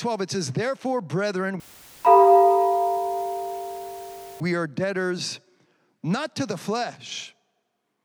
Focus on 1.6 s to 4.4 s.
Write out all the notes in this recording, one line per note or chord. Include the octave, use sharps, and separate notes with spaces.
G4 A4 F5 A#5 B5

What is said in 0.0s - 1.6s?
12, it says, Therefore, brethren,